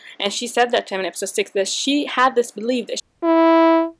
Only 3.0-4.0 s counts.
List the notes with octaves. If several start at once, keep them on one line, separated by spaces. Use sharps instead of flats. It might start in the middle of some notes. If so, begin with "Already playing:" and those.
E4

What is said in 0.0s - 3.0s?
and she said that to him in episode 6 that she had this belief that